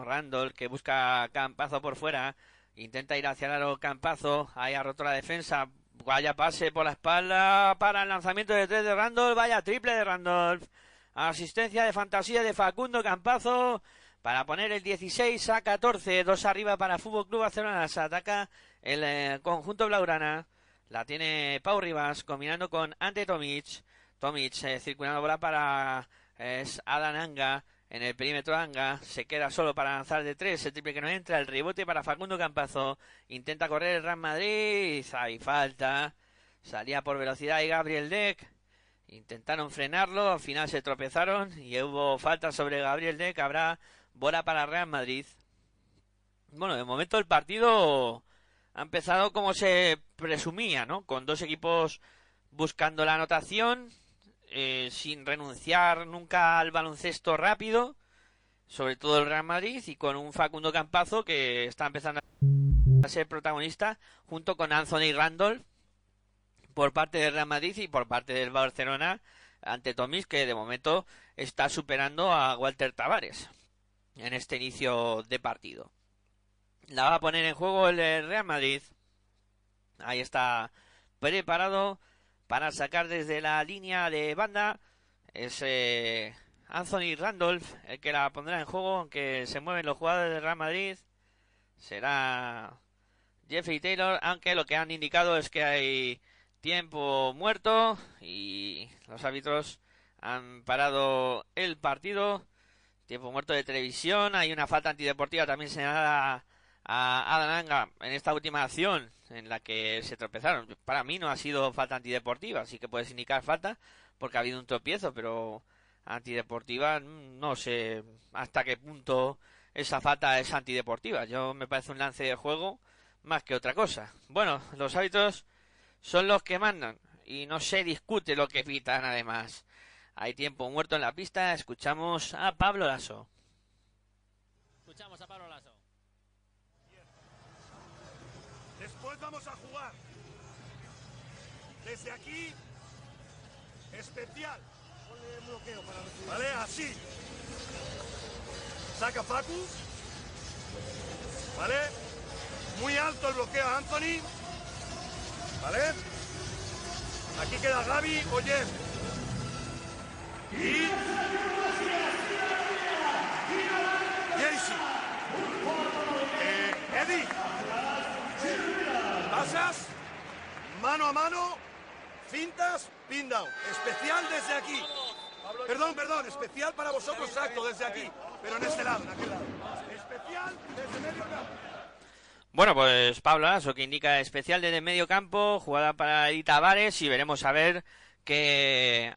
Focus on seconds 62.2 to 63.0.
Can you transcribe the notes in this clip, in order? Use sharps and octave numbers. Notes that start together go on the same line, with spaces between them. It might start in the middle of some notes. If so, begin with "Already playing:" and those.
C#3
A1
C3